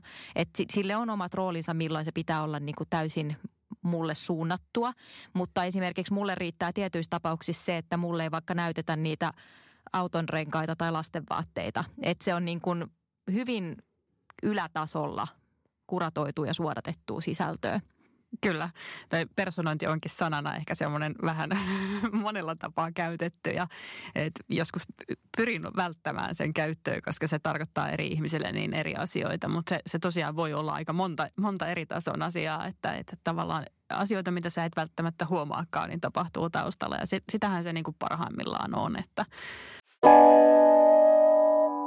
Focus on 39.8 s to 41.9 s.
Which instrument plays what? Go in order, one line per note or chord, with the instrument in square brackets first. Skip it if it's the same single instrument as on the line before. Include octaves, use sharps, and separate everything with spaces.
[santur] B3 D4 G#5 [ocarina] D#5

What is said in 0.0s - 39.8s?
Mm. Et sille on omat roolinsa, milloin se pitää olla niin kuin täysin mulle suunnattua. Mutta esimerkiksi mulle riittää tietyissä tapauksissa se, että mulle ei vaikka näytetä niitä auton renkaita tai lastenvaatteita. Että se on niin kuin hyvin ylätasolla kuratoitu ja suodatettua sisältöä. Kyllä, tai personointi onkin sanana ehkä semmoinen vähän monella tapaa käytetty ja et joskus pyrin välttämään sen käyttöä, koska se tarkoittaa eri ihmisille niin eri asioita, mutta se, se tosiaan voi olla aika monta, monta eri tason asiaa, että, että tavallaan asioita, mitä sä et välttämättä huomaakaan, niin tapahtuu taustalla ja sitähän se niin kuin parhaimmillaan on, että